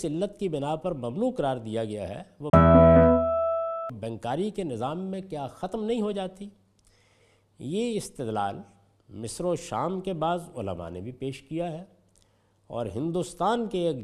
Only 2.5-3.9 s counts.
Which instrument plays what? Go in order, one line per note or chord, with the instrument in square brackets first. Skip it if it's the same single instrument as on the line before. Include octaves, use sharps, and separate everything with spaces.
[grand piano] E2 [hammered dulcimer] E5
[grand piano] B3
B3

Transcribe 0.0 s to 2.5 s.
علت کی بنا پر ممنوع قرار دیا گیا ہے، وہ